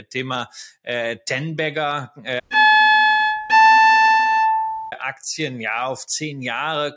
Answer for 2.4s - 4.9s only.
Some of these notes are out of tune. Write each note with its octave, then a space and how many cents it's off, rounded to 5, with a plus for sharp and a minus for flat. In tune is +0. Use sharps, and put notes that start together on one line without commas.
A5 -45
A5 +5